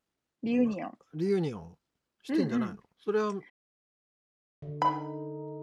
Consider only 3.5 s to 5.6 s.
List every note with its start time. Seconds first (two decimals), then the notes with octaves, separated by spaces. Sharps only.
4.62 D3
4.82 D#4 B5